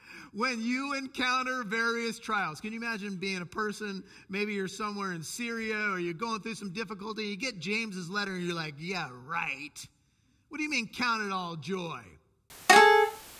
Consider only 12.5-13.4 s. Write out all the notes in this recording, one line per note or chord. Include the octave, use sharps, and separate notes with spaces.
F#4 G#4 A4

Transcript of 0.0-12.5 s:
when you encounter various trials. Can you imagine being a person, maybe you're somewhere in Syria or you're going through some difficulty, you get James's letter and you're like, yeah, right. What do you mean count it all joy?